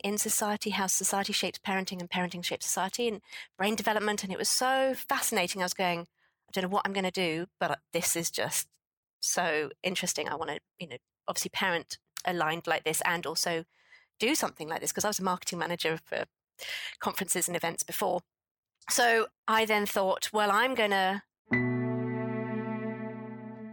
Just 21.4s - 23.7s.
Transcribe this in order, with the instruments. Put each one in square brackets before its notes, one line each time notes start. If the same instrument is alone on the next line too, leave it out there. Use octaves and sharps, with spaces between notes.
[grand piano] B2 B6 [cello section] A3